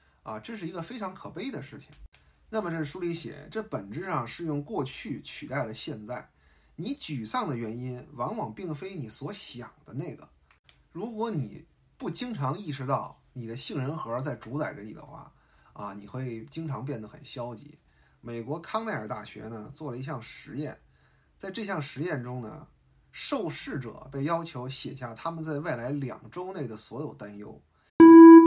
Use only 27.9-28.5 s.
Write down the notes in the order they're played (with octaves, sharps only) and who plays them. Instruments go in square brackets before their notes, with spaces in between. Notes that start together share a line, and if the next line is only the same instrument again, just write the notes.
[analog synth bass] E4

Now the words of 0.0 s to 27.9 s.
啊，这是一个非常可悲的事情。那么这书里写，这本质上是用过去取代了现在。你沮丧的原因往往并非你所想的那个。如果你不经常意识到你的杏仁核在主宰着你的话，啊，你会经常变得很消极。美国康奈尔大学呢做了一项实验，在这项实验中呢，受试者被要求写下他们在未来两周内的所有担忧，